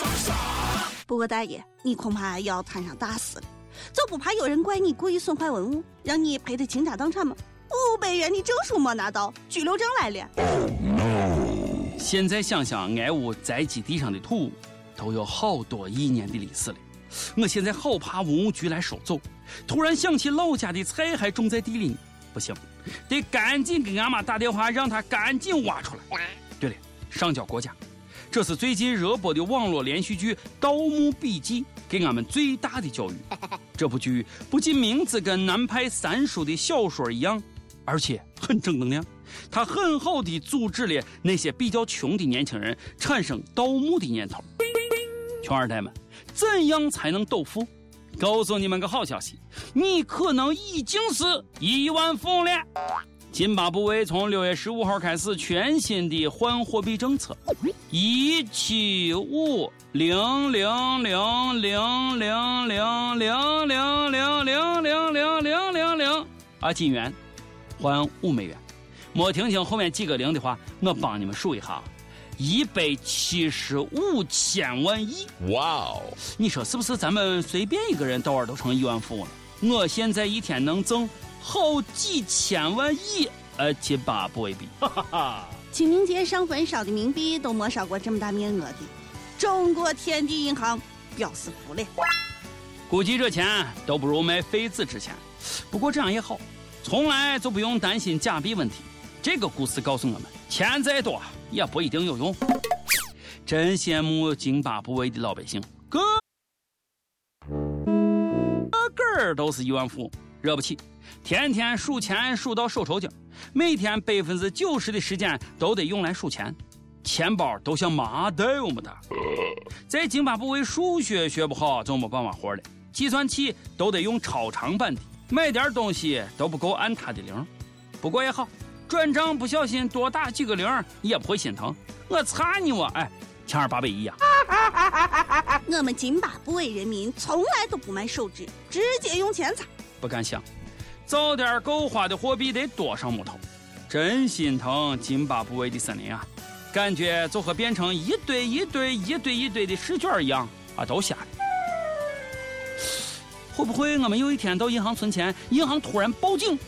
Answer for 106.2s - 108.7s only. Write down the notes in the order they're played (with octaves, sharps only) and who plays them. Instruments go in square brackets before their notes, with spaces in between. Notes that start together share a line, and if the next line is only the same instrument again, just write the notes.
[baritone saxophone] D2
[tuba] G#3 [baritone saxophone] E4
[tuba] B1